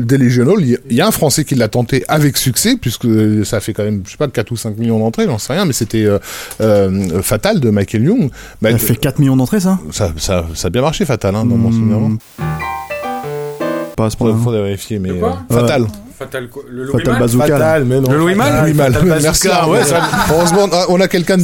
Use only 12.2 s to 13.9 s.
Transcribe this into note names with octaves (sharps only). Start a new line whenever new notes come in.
D#2 A#2
G5 A#5 C6 B6 D7
D5 B6 E7
B3 G5 D6
D3
E3 B3 D#4 C5 D5